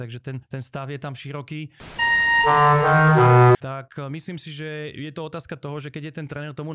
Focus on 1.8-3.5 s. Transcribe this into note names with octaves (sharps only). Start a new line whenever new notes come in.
A#5
D3
D#3
B2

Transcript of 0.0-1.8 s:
Takže ten, ten stav je tam široký.